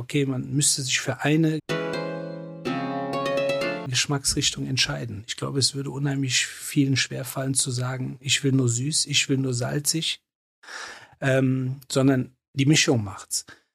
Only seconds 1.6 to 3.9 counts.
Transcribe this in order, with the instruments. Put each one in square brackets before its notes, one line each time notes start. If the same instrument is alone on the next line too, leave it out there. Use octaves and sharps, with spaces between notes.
[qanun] E3 G#3 C#4 E4 B4
C5
C#3 F3 G#3 C4
C#5
D#5
E5
E5
F3 A3 D4 F5